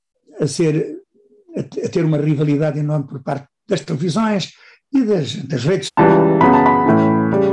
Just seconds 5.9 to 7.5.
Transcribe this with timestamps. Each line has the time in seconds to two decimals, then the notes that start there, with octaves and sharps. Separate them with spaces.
5.97 C#2 C#3 E3 G3 A5
6.41 F#2 C#3 F#3 B3 B5
6.53 A5
6.66 B5
6.86 A2 E3 A3 C#4
7.31 C#3 G3